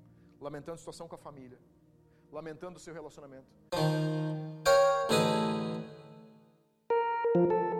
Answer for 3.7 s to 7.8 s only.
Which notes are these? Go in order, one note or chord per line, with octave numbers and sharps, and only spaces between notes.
D#3 F3
A#4 C#5 F5 G5
A1 D3 E4 G#4 B4 D#5
A#4
F3
A4